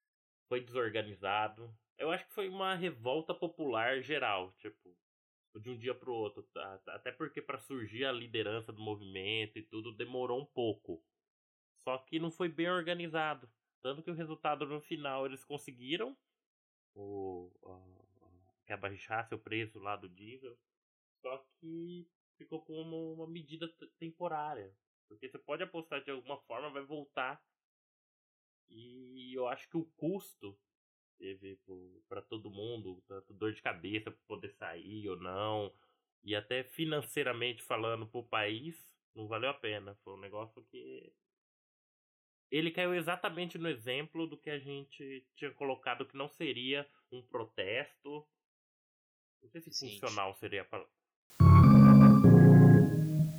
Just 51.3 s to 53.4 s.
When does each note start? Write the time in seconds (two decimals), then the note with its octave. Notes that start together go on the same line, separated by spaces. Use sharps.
51.40 F#2 C3 E3 C#6
51.63 C#3 G#3 C4 D6
52.24 A#2 D3 F3 F#3 C4 G#4
52.80 D#3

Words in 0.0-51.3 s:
Foi desorganizado. Eu acho que foi uma revolta popular geral, tipo, de um dia para o outro. Tá? Até porque para surgir a liderança do movimento e tudo demorou um pouco. Só que não foi bem organizado. Tanto que o resultado no final eles conseguiram o, que abaixasse o preço lá do diesel. Só que ficou como uma medida temporária. Porque você pode apostar de alguma forma, vai voltar. E eu acho que o custo teve para todo mundo, tanto dor de cabeça para poder sair ou não, e até financeiramente falando para o país, não valeu a pena. Foi um negócio que ele caiu exatamente no exemplo do que a gente tinha colocado que não seria um protesto. Não sei se Sim. funcional seria a